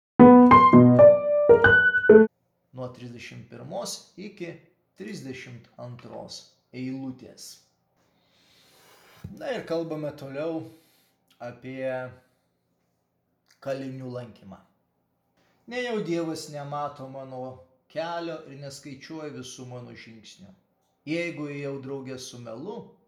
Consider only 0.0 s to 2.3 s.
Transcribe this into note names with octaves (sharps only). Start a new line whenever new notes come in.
B3
C6
B2
D5
A#4
F#6
A3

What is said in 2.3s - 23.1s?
nuo 31 iki 32 eilutės. Na ir kalbame toliau apie kalinių lankymą. Nejau Dievas nemato mano kelio ir neskaičiuoja visų mano žingsnių. Jeigu ėjau draugė su melu